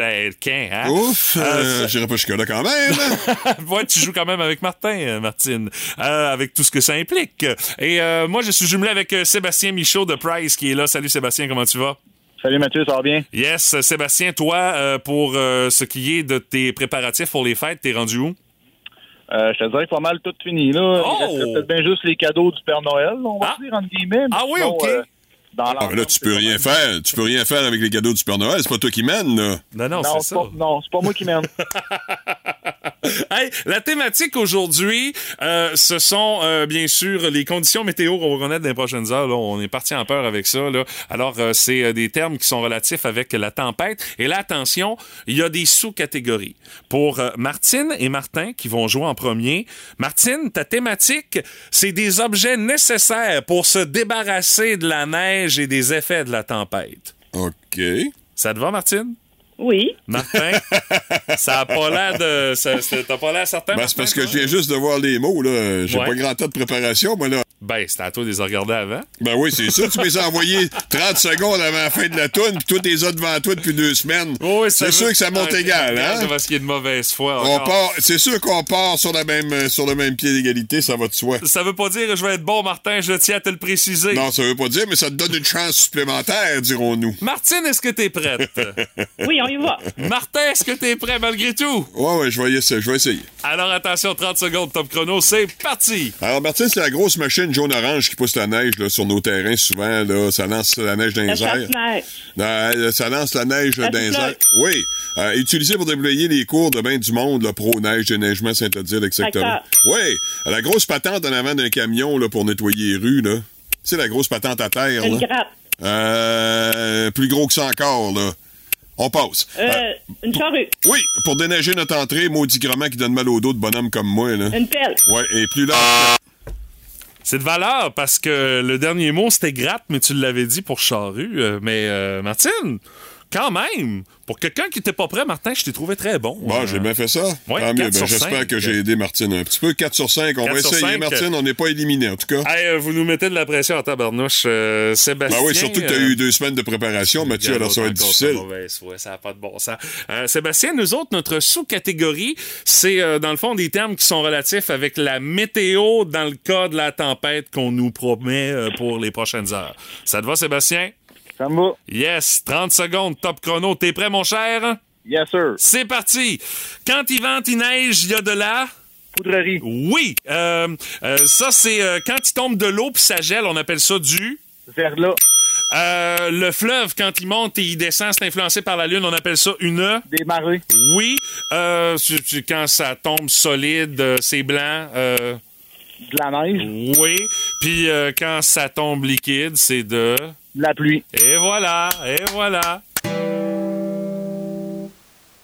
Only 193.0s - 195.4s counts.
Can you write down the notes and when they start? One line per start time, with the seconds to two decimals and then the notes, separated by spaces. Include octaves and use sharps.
193.04 E3 G3